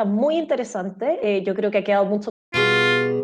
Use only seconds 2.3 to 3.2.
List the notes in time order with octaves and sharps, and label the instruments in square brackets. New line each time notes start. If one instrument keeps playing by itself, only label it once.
[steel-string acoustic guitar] B2 G3 G#4 [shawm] F4